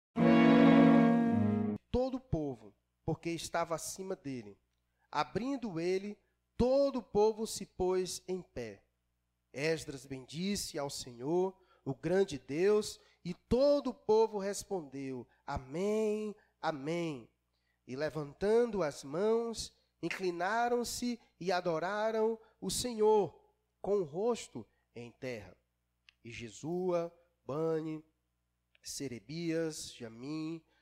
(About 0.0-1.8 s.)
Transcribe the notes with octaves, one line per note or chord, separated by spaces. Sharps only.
E3 A#3 C#4 C#5
G#2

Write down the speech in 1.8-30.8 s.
todo o povo, porque estava acima dele. Abrindo ele, todo o povo se pôs em pé. Esdras bendisse ao Senhor, o grande Deus, e todo o povo respondeu: Amém, Amém. E levantando as mãos, inclinaram-se e adoraram o Senhor, com o rosto em terra e Jesua, Bani, Serebias, Jamim,